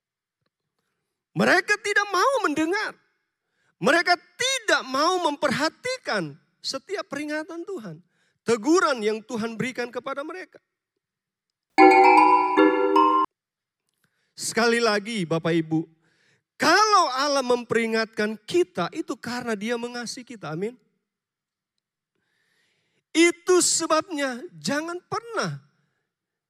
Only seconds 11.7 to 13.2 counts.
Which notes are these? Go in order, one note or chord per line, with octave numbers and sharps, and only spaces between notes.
D#4 F#4 B4 G5 A5
G5 A5
G#5 A#5
A5 B5
D#4 G4 B4
A#5 C6